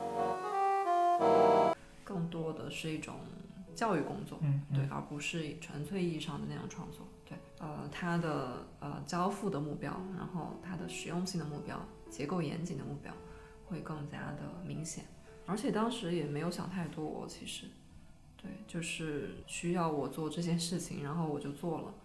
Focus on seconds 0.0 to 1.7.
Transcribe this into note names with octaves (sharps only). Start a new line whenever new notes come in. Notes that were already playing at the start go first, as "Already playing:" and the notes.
Already playing: E2 C#3 F#3 A#3
F#4
G#4
G4
F4
G2 D#3 F#3 A#3 E4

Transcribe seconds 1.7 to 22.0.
更多的是一种。教育工作，嗯，对，而不是纯粹意义上的内容创作，对，呃，它的呃交付的目标，然后它的实用性的目标，结构严谨的目标，会更加的明显。而且当时也没有想太多，其实，对，就是需要我做这件事情，然后我就做了。